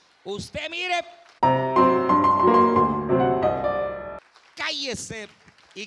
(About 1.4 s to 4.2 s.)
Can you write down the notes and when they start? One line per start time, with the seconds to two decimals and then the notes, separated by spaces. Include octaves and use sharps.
1.43 C3 A#5
1.76 F#3 C4 C6
2.09 G2 C6
2.24 C6
2.40 C6
2.43 F#3 A#3
2.54 C6
2.76 D2 C6
3.09 C3 F#3 C4
3.20 F#5
3.42 C2 D#5
3.64 D5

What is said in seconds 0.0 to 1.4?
Usted mire,